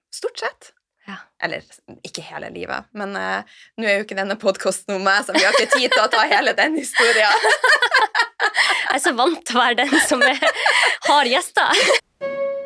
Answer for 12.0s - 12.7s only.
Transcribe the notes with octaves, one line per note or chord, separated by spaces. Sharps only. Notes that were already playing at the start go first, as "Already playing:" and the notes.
C#5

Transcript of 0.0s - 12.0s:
stort sett. Ja. Eller ikke hele livet, men eh, nå er jo ikke denne podkasten om meg, så vi har ikke tid til å ta hele den historien. Jeg er så vant til å være den som er, har gjester.